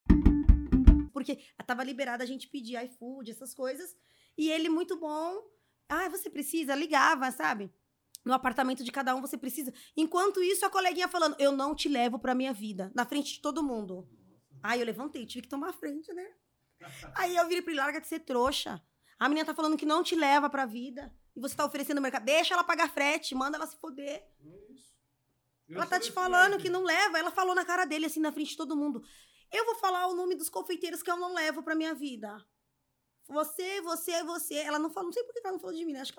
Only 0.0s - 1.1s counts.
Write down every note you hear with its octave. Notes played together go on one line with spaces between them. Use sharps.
D4
D4
D4
C4
D4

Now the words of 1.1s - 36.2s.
Porque tava liberada a gente pedir iFood, essas coisas. E ele muito bom. Ah, você precisa? Ligava, sabe? No apartamento de cada um você precisa. Enquanto isso, a coleguinha falando, eu não te levo pra minha vida. Na frente de todo mundo. Aí eu levantei, tive que tomar a frente, né? Aí eu virei pra ele, larga de ser trouxa. A menina tá falando que não te leva pra vida. E você tá oferecendo mercado. Deixa ela pagar frete, manda ela se foder. Ela tá te falando que não leva. Ela falou na cara dele, assim, na frente de todo mundo. Eu vou falar o nome dos confeiteiros que eu não levo pra minha vida. Você, você, você. Ela não falou, não sei por que ela não falou de mim, né? Acho que